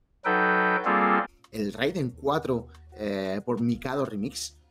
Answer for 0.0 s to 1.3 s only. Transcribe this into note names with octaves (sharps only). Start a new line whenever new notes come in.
F#3 D#4 A4 B4 G5
G3 A#3 C4 F4 G#4 A4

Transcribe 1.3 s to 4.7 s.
el Raiden 4 eh, por Mikado Remix.